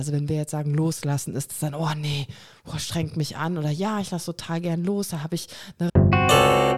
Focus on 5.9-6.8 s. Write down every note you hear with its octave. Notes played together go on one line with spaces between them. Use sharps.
G1 F2 C3
C4 F#4
C#2 A4 D5